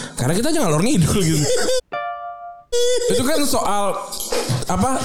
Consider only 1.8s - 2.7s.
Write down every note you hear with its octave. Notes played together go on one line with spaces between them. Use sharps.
D5 F5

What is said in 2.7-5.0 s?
itu kan soal apa?